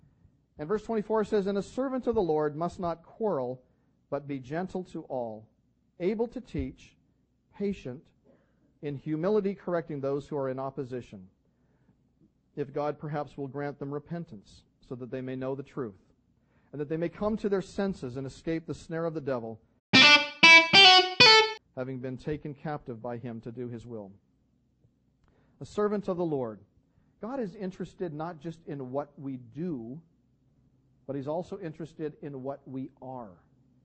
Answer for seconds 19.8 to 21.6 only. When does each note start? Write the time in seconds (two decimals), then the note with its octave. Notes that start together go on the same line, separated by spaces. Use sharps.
19.95 C4
20.02 D4
20.43 E4
20.75 G4
20.85 F#4
21.21 B4
21.26 A4